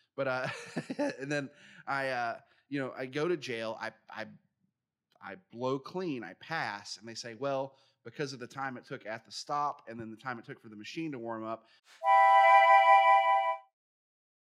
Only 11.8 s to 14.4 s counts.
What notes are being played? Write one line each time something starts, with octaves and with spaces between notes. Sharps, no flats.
E5 G5 B5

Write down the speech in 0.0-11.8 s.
but uh and then I uh you know I go to jail I I I blow clean I pass and they say well because of the time it took at the stop and then the time it took for the machine to warm up